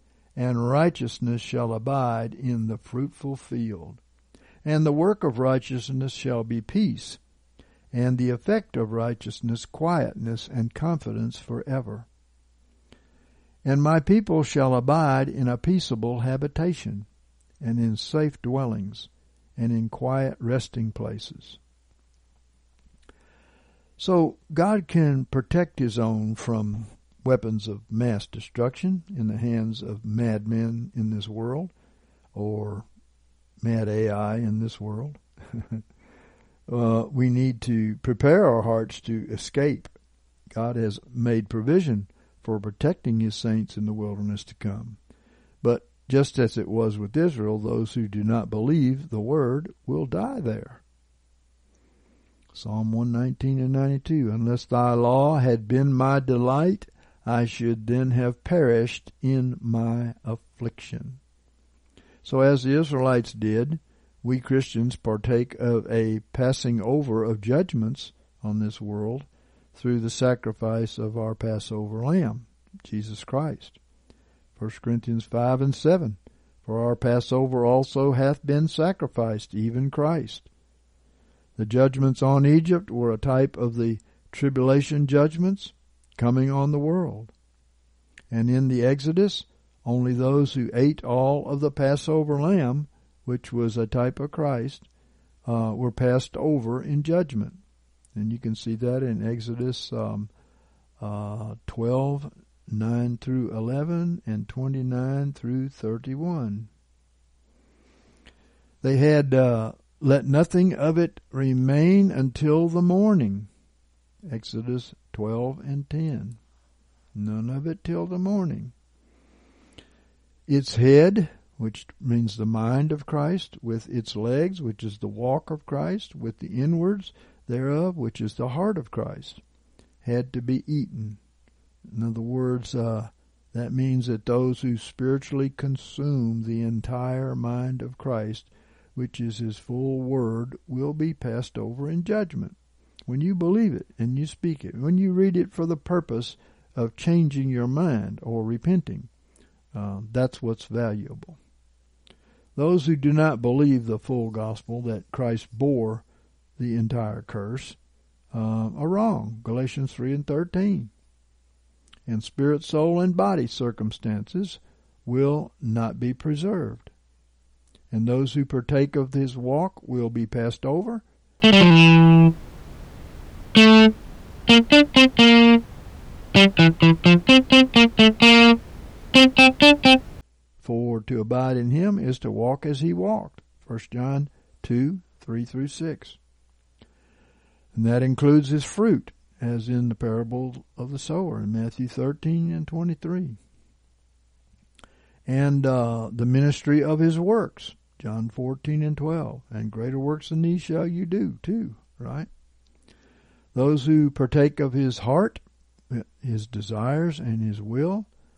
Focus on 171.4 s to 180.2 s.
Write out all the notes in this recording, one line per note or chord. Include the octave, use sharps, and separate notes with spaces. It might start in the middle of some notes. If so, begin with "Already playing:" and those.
A3
G3
F3
E3
A3
A#3
D4
C4
A#3
G3
E3
E3
F3
C4
C4
A#3
A3
A#3
C4
C4
D4
C4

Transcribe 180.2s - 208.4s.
for to abide in him is to walk as he walked. 1 John 2, 3 through 6. And that includes his fruit, as in the parable of the sower in Matthew 13 and 23. And uh, the ministry of his works, John 14 and 12. And greater works than these shall you do, too, right? Those who partake of his heart, his desires, and his will